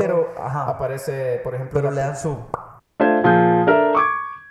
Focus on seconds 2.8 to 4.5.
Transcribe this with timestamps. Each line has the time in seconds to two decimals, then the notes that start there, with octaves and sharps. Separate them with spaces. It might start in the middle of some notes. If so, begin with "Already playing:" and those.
3.00 A3 D4 F4 C5 F5 G#6
3.23 A#2 F3 F4 G#4 G6
3.67 D4 A4 A#4 E5
3.95 C#6 D6 G#6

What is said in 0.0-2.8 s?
Pero, ajá. aparece, por ejemplo, Pero la- le dan su.